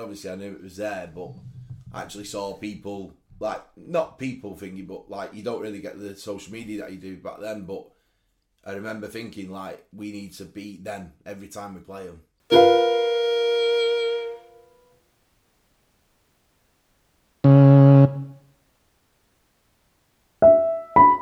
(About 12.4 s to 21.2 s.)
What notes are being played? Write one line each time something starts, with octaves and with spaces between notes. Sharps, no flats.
F4 A#4 B4 F5
C#3
E5
B5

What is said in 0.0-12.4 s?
Obviously, I knew it was there, but I actually saw people like not people thinking, but like you don't really get the social media that you do back then. But I remember thinking like we need to beat them every time we play them.